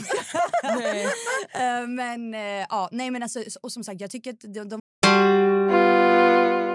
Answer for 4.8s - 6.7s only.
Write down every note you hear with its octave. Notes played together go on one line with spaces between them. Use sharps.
G3 F#4 C6
B3 F4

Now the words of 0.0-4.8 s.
med. Eh, men eh, ja, nej men alltså, och som sagt jag tycker att de, de